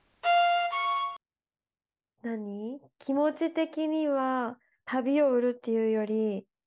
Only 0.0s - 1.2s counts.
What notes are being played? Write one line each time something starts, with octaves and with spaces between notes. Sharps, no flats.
F5
C#6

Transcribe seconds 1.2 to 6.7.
う、何？気持ち的には旅を売るっていうより、